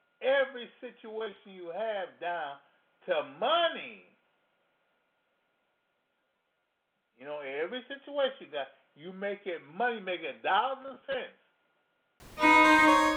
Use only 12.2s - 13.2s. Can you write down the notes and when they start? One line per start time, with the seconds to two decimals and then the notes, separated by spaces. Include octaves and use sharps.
12.40 D#4 B4
12.64 C5
12.87 C#5